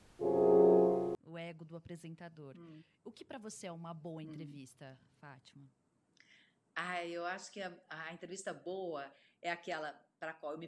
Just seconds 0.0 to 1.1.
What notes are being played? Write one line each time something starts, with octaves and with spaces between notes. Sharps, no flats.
F#2 C3 F#3 F4 G#4